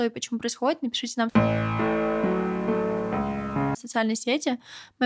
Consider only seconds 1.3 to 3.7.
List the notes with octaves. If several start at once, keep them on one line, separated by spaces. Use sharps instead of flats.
A1
A2
F#3
A3
C#2
C#3